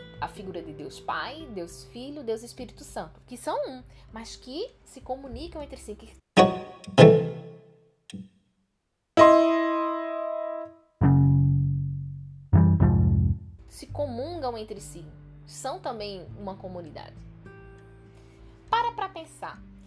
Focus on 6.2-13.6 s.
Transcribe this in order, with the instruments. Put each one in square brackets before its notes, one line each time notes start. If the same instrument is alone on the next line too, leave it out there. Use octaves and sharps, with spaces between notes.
[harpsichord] G3 D#4 F#4 C#5
C3 D#3 E3 G3 A3
[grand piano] E4 D#5 C6
[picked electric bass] F#1 F#2 C#3
F#2 E3 G3
C2 F2 G#2 F3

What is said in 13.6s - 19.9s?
se comungam entre si. São também uma comunidade. Para para pensar.